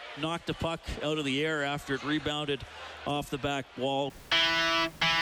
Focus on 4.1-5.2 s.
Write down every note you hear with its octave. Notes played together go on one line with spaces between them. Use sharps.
E3
E3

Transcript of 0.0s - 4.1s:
knocked the puck out of the air after it rebounded off the back wall.